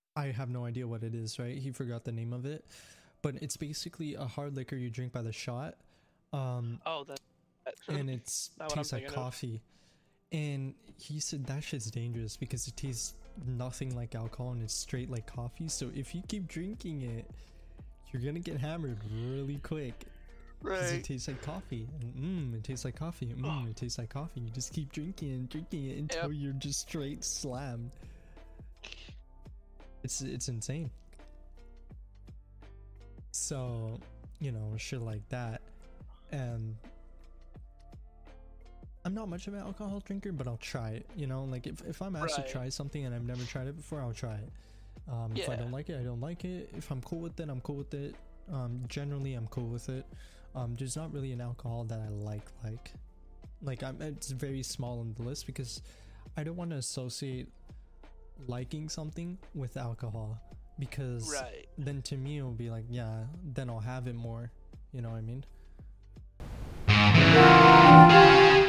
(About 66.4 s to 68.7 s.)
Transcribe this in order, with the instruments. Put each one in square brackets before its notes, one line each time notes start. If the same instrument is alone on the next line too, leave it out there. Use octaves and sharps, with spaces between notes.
[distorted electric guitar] G#2
C#3 E3
[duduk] F4 [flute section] A#4 F#5 E6
[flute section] F#5 A#5
D4 G5
[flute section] G4 [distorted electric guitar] G#4 F5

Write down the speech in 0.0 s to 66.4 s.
I have no idea what it is, right? He forgot the name of it. But it's basically a hard liquor you drink by the shot. Um Oh, that. and it's tastes like thinking of. coffee. And he said that shit's dangerous because it tastes nothing like alcohol and it's straight like coffee. So if you keep drinking it, you're gonna get hammered really quick. Because it tastes like coffee. And mmm, it tastes like coffee. Mmm, Oh. it tastes like coffee. You just keep drinking and drinking it until you're just straight slammed. It's it's insane. So, you know, shit like that. And I'm not much of an alcohol drinker, but I'll try it. You know, like if, if I'm asked Right. to try something and I've never tried it before, I'll try it. Um, If I don't like it, I don't like it. If I'm cool with it, I'm cool with it. Um, generally, I'm cool with it. Um, there's not really an alcohol that I like. Like, like I'm. It's very small on the list because I don't want to associate liking something with alcohol because Right. then to me it'll be like, yeah, then I'll have it more. You know what I mean?